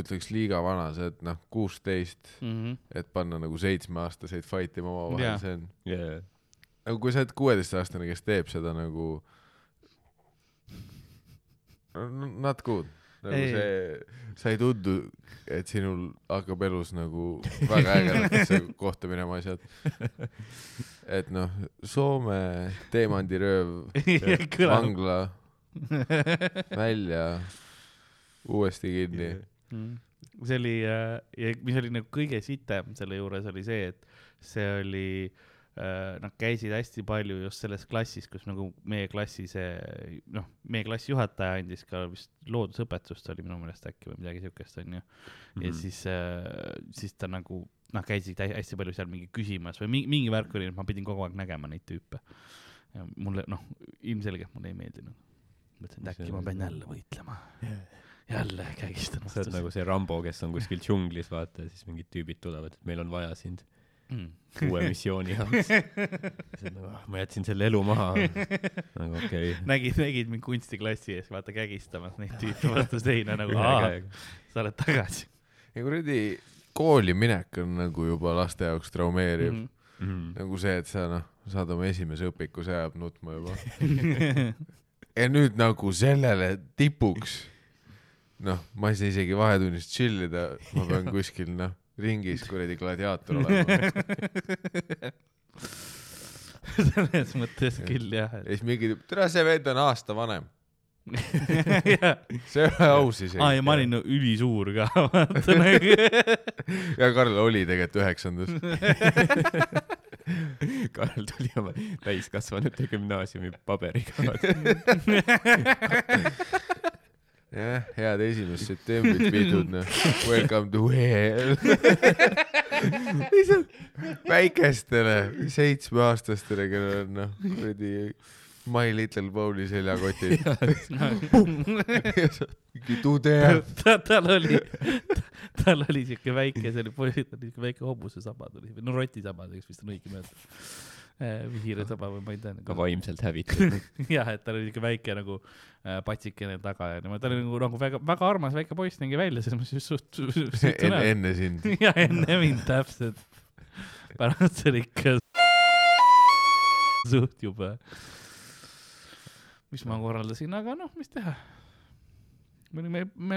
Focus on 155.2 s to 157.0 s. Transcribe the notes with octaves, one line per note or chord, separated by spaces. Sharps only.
F5
B5
C#6